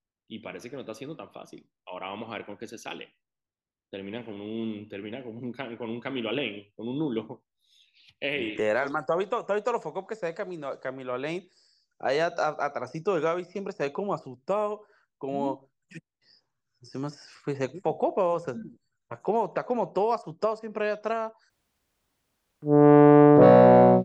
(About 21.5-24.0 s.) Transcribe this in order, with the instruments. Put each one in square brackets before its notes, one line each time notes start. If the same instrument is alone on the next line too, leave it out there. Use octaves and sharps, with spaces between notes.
[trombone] D3
[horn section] B2 F#3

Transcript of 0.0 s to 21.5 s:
Y parece que no está siendo tan fácil. Ahora vamos a ver con qué se sale. Termina con un, termina con un, con un Camilo Alain, con un nulo. Ey. Literal, man. ¿Tú has visto, ¿tú has visto los focos que se ve Camilo, Camilo Alain? Ahí atrásito de Gaby siempre se ve como asustado, como... Se me se focó, o sea, está, como, está como todo asustado siempre ahí atrás,